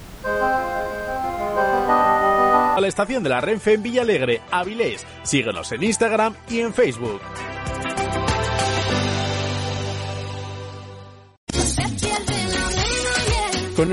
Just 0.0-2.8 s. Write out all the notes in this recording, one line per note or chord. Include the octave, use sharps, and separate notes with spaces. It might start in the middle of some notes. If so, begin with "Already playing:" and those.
G#3 C5
C4
F4
G#3
G#3
C4
F4
G#3
G3 C5
B3
D4 D#5
G3
G3
B3
D4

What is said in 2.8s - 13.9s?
a la estación de la Renfe en Villalegre, Avilés. Síguenos en Instagram y en Facebook. Con